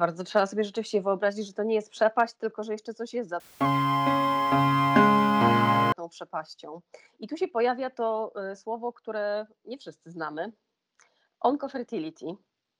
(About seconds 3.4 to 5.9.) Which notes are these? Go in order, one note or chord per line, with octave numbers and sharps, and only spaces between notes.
C#3 C6 C#6
C#4
C#3
G#3
A#2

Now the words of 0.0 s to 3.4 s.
bardzo. Trzeba sobie rzeczywiście wyobrazić, że to nie jest przepaść, tylko że jeszcze coś jest za